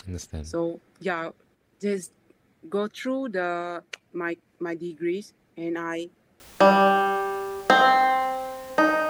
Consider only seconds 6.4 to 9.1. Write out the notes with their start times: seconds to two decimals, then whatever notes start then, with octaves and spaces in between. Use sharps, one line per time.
6.60 G3
7.70 C4
8.78 D#4